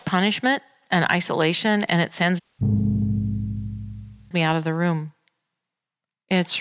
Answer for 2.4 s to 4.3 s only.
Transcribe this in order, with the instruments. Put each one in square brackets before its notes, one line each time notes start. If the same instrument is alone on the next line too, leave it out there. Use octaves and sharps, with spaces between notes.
[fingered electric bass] A#1 G#2 C3 G#3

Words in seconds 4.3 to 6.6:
me out of the room. It's